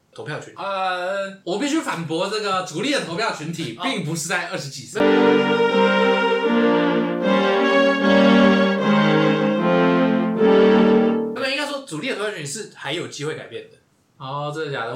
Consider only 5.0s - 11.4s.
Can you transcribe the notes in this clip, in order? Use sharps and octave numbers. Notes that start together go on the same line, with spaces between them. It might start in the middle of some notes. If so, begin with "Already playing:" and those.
Already playing: D3 G3 B3 D4 A#4
G3 C4
F3 A#3 D4
G3 A#3 C#4 C5
C#5
G3 A#3 C#4 C#5
D#3 G#3 C#4 C5
C5
F3 A3 C4
D#3 G3 A#3 C#4 A4